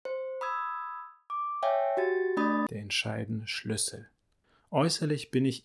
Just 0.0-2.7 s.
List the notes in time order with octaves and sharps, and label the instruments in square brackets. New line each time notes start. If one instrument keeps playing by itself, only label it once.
[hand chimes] C5
B5 D#6 E6 G#6
D6
C#5 E5 F5 G5 G#5
F#4 G4 A6
A3 D4 D5 B5 D#6 A6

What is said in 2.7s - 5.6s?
der entscheidende Schlüssel. Äußerlich bin ich